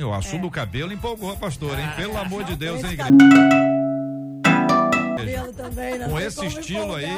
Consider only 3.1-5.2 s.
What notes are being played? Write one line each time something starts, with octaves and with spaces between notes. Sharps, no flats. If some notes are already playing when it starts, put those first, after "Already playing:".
Already playing: C#3
F#5
E5 F#5
E5
E3 G3 B3 E5
D5
E5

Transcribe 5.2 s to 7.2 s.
cabelo também, não Com esse estilo empolgar.